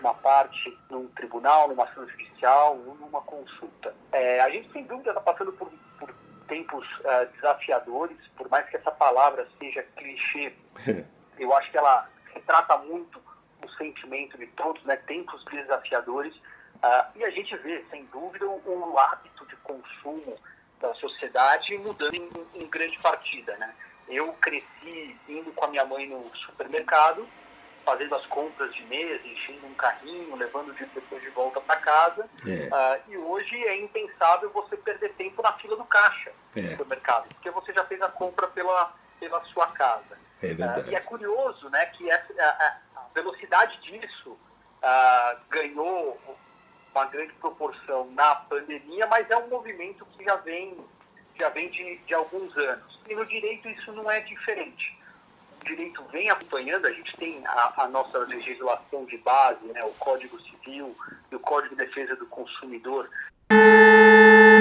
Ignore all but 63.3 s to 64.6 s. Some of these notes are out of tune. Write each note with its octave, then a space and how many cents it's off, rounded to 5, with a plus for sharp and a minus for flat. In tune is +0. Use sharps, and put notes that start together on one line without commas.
G#3 +40 A4 +0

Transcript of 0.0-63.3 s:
uma parte num tribunal, numa ação judicial ou numa consulta. É, a gente, sem dúvida, está passando por, por tempos desafiadores, por mais que essa palavra seja clichê, eu acho que ela retrata muito o sentimento de todos, né? Tempos desafiadores. Uh, e a gente vê, sem dúvida, o, o, hábito de consumo da sociedade mudando em, em, grande partida, né? Eu cresci indo com a minha mãe no supermercado, fazendo as compras de mês, enchendo um carrinho, levando o depois de volta para casa. É. Ah, e hoje é impensável você perder tempo na fila do caixa É. do supermercado, porque você já fez a compra pela, pela sua casa. É verdade. Ah, e é curioso né, que essa, a, a- velocidade disso ah, ganhou uma grande proporção na pandemia, mas é um movimento que já vem, já vem de, de alguns anos. E no direito isso não é diferente. O direito vem acompanhando, a gente tem a, a nossa legislação de base, né, o Código Civil e o Código de Defesa do Consumidor,